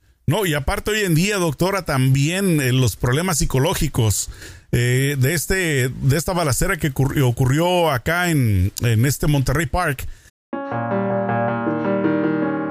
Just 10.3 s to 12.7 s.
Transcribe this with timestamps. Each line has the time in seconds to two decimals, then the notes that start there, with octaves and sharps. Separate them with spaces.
10.53 C#4
10.71 A#2
10.91 G3
11.10 A#2
11.29 A#2
11.48 A#2
11.66 D#3
11.84 G3
12.04 D#3
12.23 D#3
12.42 C#4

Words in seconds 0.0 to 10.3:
No, y aparte hoy en día, doctora, también eh, los problemas psicológicos eh, de este de esta balacera que ocurrió, acá en, en, este Monterrey Park,